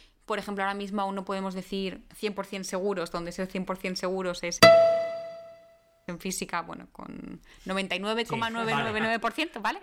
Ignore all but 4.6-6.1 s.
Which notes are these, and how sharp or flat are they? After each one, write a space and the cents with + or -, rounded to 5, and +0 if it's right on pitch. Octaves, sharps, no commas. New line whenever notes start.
E5 +20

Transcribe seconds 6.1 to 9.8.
en física, bueno, con 99,999%, ¿vale?